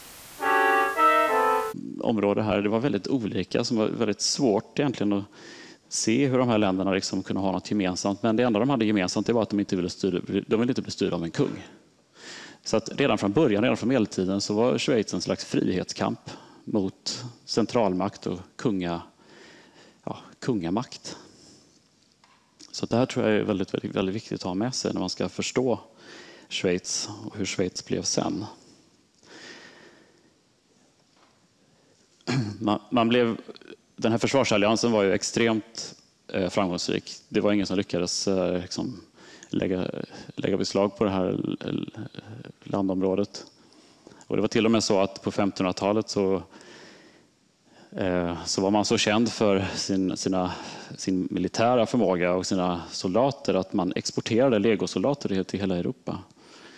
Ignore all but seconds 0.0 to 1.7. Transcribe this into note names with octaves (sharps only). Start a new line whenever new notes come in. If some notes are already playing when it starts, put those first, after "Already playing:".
C#4 D4 F#4 G4 A4
D#4 A#4 E5
B3 C4 A4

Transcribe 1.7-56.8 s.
område här. Det var väldigt olika, som var väldigt svårt egentligen att se hur de här länderna liksom kunde ha något gemensamt. Men det enda de hade gemensamt det var att de inte ville, styra, de ville inte bli styrda av en kung. Så att redan från början, redan från medeltiden, så var Schweiz en slags frihetskamp mot centralmakt och kunga, ja, kungamakt. Så det här tror jag är väldigt, väldigt, väldigt viktigt att ha med sig när man ska förstå Schweiz och hur Schweiz blev sen. Man, man blev, den här försvarsalliansen var ju extremt eh, framgångsrik. Det var ingen som lyckades eh, liksom, lägga, lägga beslag på det här eh, landområdet. Och det var till och med så att på 1500-talet så, eh, så var man så känd för sin, sina, sin militära förmåga och sina soldater att man exporterade legosoldater till hela Europa.